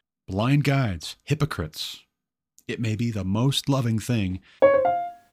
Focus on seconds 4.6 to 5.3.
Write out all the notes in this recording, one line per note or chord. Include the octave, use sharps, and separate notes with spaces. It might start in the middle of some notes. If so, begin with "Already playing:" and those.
C#5
C5
F5